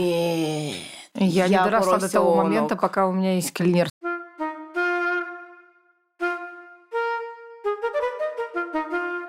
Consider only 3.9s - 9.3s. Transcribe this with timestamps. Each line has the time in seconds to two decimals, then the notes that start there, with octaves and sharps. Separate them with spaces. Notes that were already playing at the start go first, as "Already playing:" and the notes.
4.03 F4
4.39 D#4
4.75 F4
6.20 F4
6.93 A#4
7.64 G#4
7.82 A#4
7.94 D5
8.01 B4
8.19 D#5
8.37 A#4
8.54 F4
8.73 D#4
8.91 F4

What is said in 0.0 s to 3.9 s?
Нет. Я, не Я доросла до того момента, пока у меня есть клинер.